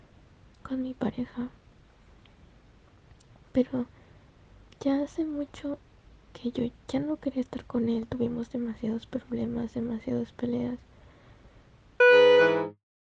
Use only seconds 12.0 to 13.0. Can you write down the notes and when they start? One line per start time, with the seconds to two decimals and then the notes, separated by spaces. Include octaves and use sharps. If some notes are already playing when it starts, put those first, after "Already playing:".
Already playing: B4
12.11 G#2
12.39 E3